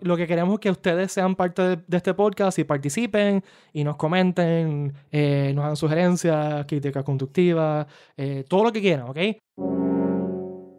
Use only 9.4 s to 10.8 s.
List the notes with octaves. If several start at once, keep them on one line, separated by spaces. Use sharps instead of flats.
C#2 F#2 C3 F#3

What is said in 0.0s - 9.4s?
Lo que queremos es que ustedes sean parte de, de este podcast y participen y nos comenten, eh, nos hagan sugerencias, críticas constructivas, eh, todo lo que quieran, ¿ok?